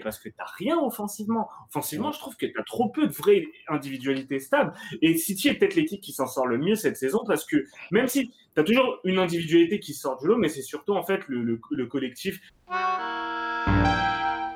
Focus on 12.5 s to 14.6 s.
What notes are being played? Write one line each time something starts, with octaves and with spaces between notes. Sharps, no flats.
G3 F#4
A#3 E4
A#1 G2
G5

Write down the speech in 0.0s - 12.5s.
parce que tu n'as rien offensivement. Offensivement, je trouve que tu as trop peu de vraies individualités stables. Et City est peut-être l'équipe qui s'en sort le mieux cette saison parce que même si tu as toujours une individualité qui sort du lot, mais c'est surtout en fait le, le, collectif